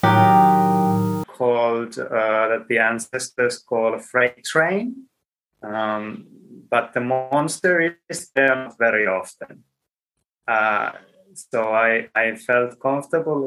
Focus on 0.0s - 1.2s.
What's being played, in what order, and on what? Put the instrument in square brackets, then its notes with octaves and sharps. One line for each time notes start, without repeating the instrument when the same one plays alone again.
[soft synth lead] A2 [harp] D#3 A#4 [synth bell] F#3 [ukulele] F#4 G4 G5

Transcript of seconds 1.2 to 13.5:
called uh, that the ancestors call a freight train. Um, but the monster is there very often. So I, I felt comfortable